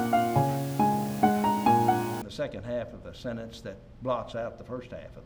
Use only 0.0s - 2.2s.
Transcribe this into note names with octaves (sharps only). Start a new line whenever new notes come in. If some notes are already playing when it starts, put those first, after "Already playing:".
Already playing: A#2 A#3 F#5
F5
C#3 G#5
G#3 G#5
G#3 F#5
A#5
A#2 G#5
F#5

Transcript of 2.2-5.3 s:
the second half of the sentence that blots out the first half of